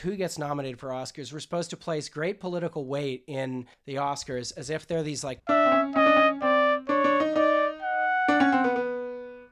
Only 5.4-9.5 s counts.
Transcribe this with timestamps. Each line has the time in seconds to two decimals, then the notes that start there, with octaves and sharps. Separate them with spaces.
5.49 D4 E5
5.65 C4
5.72 C#4
5.96 C#4 D#5
6.06 D4
6.16 C#4
6.42 C4 D5
6.89 D4 C#5
7.04 D4
7.20 D#4
7.36 D#4 D5
7.82 F#5
8.28 D4
8.40 C#4
8.52 C4
8.64 B3
8.76 B3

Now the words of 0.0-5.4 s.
Who gets nominated for Oscars? We're supposed to place great political weight in the Oscars as if they're these like